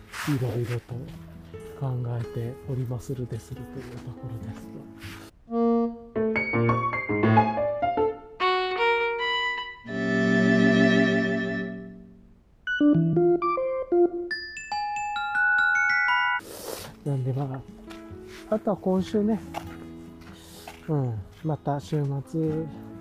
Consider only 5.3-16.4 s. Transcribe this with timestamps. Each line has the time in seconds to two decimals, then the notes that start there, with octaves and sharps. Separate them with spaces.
5.50 A#3
6.16 A3
6.36 C#7
6.53 A#2
6.69 C#6
6.93 C7
7.09 G#2
7.23 A2
7.37 G#5
7.57 D5
7.82 F5
7.97 A4
8.40 F#4
8.77 A#4
9.19 B5
9.89 A#2 F#3 C#4 G4 E5 A6
12.67 F#6
12.80 D4
12.95 E3
13.16 F4
13.42 D6
13.57 C5
13.92 F4
14.31 A6
14.57 E7
14.72 G#5
14.96 E7
15.16 F6
15.35 F#6
15.59 F6
15.75 C#7
15.90 B6
16.08 B5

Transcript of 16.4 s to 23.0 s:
と。なんでまあ、あとは今週ね、うん、また週末、